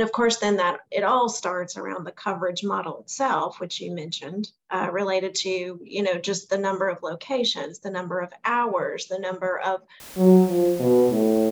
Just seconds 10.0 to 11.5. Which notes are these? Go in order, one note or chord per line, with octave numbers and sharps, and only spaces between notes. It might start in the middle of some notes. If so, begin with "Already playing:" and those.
F#3
F3
B2
A2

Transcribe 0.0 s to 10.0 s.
of course then that it all starts around the coverage model itself which you mentioned uh, related to you know just the number of locations the number of hours the number of